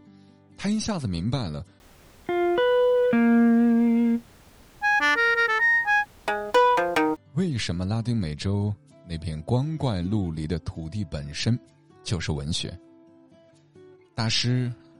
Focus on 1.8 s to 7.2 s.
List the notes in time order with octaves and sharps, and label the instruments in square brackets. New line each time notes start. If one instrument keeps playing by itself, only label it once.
[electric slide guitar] F4
B4
A#3
[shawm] G#5
D4
A#4
A#4
A4
A#5
G#5
[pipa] G#3
B4
F3
D#3